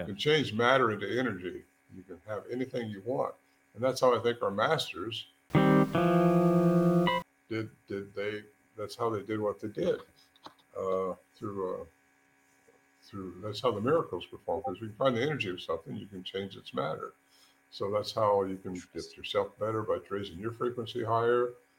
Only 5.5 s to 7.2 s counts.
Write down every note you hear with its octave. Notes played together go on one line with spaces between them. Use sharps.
D#3 G3 C4
E3 F3
C5 B5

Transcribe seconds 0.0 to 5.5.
You can change matter into energy. You can have anything you want, and that's how I think our masters